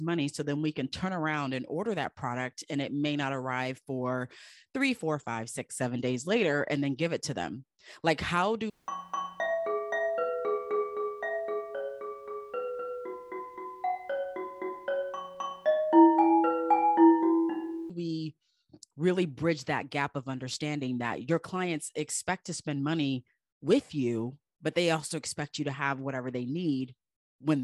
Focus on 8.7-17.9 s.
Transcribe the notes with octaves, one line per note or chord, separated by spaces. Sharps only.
C#6
C#6
E5
G#4
E5
B4
G#4
G#4
G#4
E5
G#4
C#5
G#4
G#4
B4
B4
F#4
F#4
F#4
F#5
C#5
F#4
F#4
C#5
C#6
C#6
D#5
E4
G#5
B4
G#5
E4
F#4
D#4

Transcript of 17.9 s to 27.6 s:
we really bridge that gap of understanding that your clients expect to spend money with you, but they also expect you to have whatever they need when